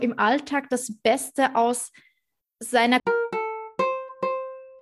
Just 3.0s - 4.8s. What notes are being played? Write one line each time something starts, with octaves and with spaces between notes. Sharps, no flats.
A#4
A4
C5
C5